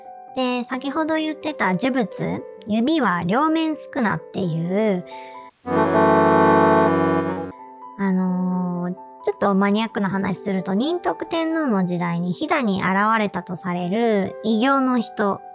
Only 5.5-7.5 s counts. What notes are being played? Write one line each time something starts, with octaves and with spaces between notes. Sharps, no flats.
F#2 E3 B3
A3
F#3
A3
F#3
E3